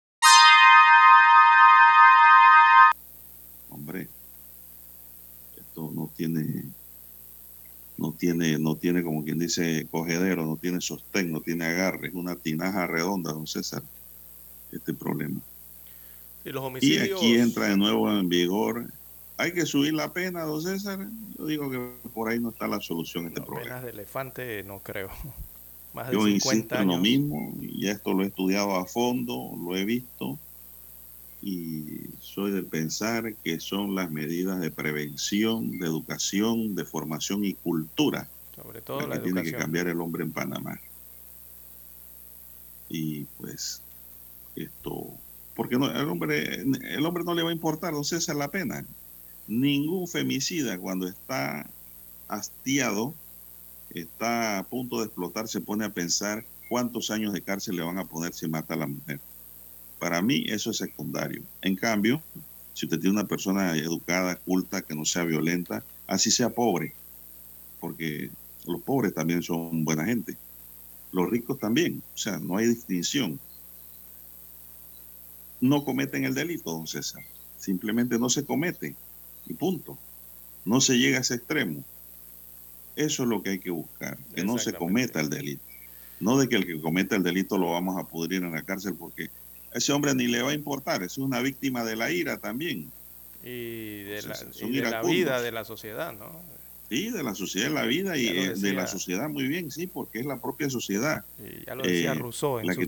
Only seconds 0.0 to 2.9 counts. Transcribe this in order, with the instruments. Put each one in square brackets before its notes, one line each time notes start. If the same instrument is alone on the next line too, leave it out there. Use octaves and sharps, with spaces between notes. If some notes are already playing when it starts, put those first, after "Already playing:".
[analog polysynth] A#5 C6 D#6 G6 A6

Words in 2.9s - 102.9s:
Hombre, esto no tiene, no tiene, no tiene como quien dice cogedero, no tiene sostén, no tiene agarre, es una tinaja redonda, don César, este problema. Sí, los Y homicidios. aquí entra de nuevo en vigor. Hay que subir la pena, don César. Yo digo que por ahí no está la solución a este no, problema. penas de elefante, no creo. Más de Yo 50 insisto en lo mismo, y ya esto lo he estudiado a fondo, lo he visto, y soy de pensar que son las medidas de prevención, de educación, de formación y cultura Sobre todo las la que tiene que cambiar el hombre en Panamá. Y pues esto, porque no, el hombre, el hombre no le va a importar, don César, la pena. Ningún femicida cuando está hastiado, está a punto de explotar, se pone a pensar cuántos años de cárcel le van a poner si mata a la mujer. Para mí eso es secundario. En cambio, si usted tiene una persona educada, culta, que no sea violenta, así sea pobre, porque los pobres también son buena gente, los ricos también, o sea, no hay distinción. No cometen el delito, don César, simplemente no se comete y punto. No se llega a ese extremo. Eso es lo que hay que buscar, que no se cometa el delito. No de que el que cometa el delito lo vamos a pudrir en la cárcel porque a ese hombre ni le va a importar, es una víctima de la ira también. Y de la, y de la vida de la sociedad, ¿no? Sí, de la sociedad, de la vida y eh, de la sociedad muy bien, sí, porque es la propia sociedad Y ya lo decía eh, Rousseau en la sus que